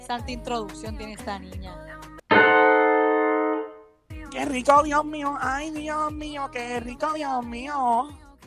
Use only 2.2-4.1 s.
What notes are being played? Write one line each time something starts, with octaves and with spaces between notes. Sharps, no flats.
D#4 A4 C5 F#5 F#6